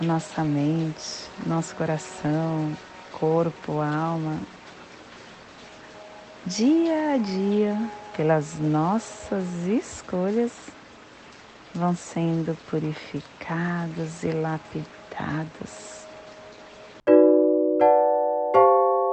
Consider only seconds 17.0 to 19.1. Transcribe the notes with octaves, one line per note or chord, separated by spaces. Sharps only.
D#4 F#4 B4 D5
B4 D5 F#5 A5
G4 C5 F5 A5 C#6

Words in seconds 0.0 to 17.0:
nossa mente, nosso coração, corpo, alma. Dia a dia, pelas nossas escolhas, vão sendo purificados e lapidados.